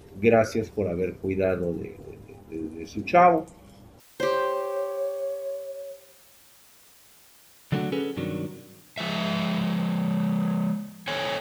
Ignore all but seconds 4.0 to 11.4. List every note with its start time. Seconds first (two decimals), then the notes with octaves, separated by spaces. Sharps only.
4.20 G4 C5 C#5
7.72 D3 F#3 A3 B3 D4 F#4
7.92 C#4 G#4 A4 B4
8.17 G2 C3 D#3 F#3 D4
8.98 F3 G#3 E5
11.08 A4 C5 C#5 G#5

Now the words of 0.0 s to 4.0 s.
gracias por haber cuidado de, su chavo.